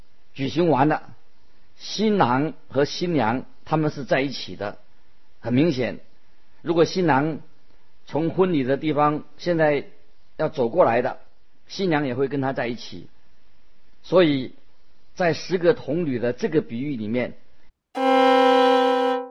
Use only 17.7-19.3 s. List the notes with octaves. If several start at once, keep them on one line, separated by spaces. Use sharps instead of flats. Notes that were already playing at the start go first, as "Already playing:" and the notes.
C4 B4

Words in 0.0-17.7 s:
举行完了，新郎和新娘他们是在一起的。很明显，如果新郎从婚礼的地方现在要走过来的，新娘也会跟他在一起。所以在十个童女的这个比喻里面，